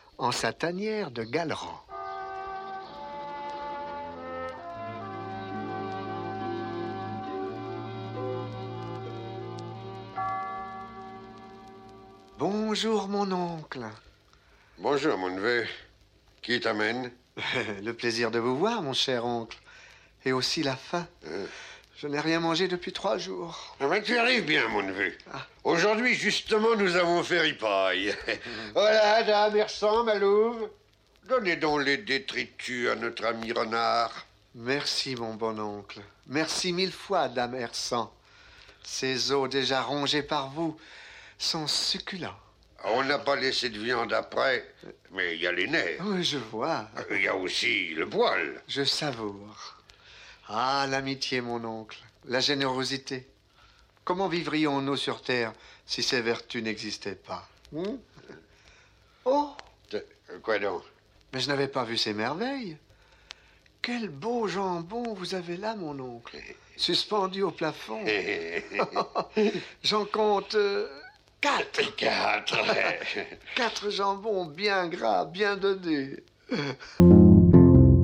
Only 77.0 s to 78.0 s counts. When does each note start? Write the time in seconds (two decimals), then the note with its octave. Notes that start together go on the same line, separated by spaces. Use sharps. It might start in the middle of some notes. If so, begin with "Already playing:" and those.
Already playing: F2 F3
77.11 G#2
77.32 G#1
77.53 F2 C3 F3
77.74 C2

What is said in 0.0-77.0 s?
en sa tanière de Galeran. Bonjour mon oncle. Bonjour, mon neveu. Qui t'amène Le plaisir de vous voir, mon cher oncle. Et aussi la faim. Euh. Je n'ai rien mangé depuis trois jours. Ah ben, tu arrives bien, mon neveu. Ah. Aujourd'hui, justement, nous avons fait ripaille. voilà, dame, Ersan, Malouve. Donnez donc les détritus à notre ami renard. Merci, mon bon oncle. Merci mille fois, dame Hersan. Ces os déjà rongés par vous sont succulents. On n'a pas laissé de viande après, mais il y a les nerfs. Oui, je vois. Il y a aussi le poil. Je savoure. Ah, l'amitié, mon oncle. La générosité. Comment vivrions-nous sur Terre si ces vertus n'existaient pas Hmm? Oh, Quoi donc? Mais je n'avais pas vu ces merveilles. Quel beau jambon vous avez là, mon oncle. Suspendu au plafond. J'en compte euh, quatre. Quatre. Quatre jambons bien gras, bien dodés.